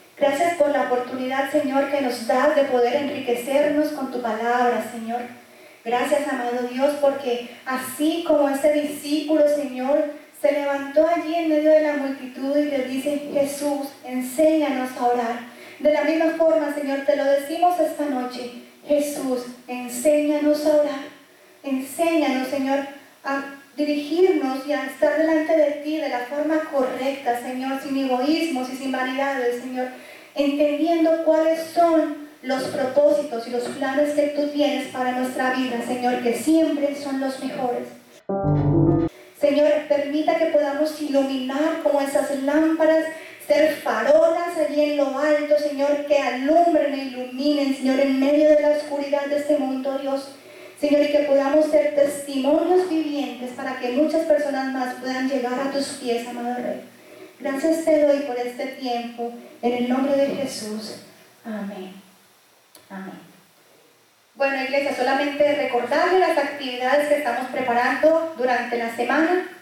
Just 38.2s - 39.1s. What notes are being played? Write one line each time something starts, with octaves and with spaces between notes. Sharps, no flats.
G3
G1
C#3
E3
F3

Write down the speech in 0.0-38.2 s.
Gracias por la oportunidad, Señor, que nos das de poder enriquecernos con tu palabra, Señor. Gracias, amado Dios, porque así como ese discípulo, Señor, se levantó allí en medio de la multitud y le dice, Jesús, enséñanos a orar. De la misma forma, Señor, te lo decimos esta noche. Jesús, enséñanos a orar. Enséñanos, Señor, a dirigirnos y a estar delante de ti de la forma correcta, Señor, sin egoísmos y sin vanidades, Señor, entendiendo cuáles son los propósitos y los planes que tú tienes para nuestra vida, Señor, que siempre son los mejores.